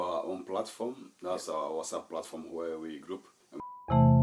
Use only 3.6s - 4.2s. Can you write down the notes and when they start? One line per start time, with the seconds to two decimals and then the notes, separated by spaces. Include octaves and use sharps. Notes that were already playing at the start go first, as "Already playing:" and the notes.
Already playing: B5
3.88 E2 C3 E3 A3